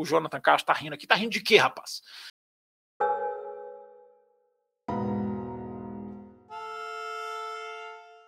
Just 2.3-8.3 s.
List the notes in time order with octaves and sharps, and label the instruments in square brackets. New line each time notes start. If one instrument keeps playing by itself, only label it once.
[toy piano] G#4 A#4 B4 C#5 G#5 E6
[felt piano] E1 G#2 B3 F5 A#5 B5
[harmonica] A4 F5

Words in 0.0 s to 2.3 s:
O Jonathan Carlos tá rindo aqui. Tá rindo de quê, rapaz?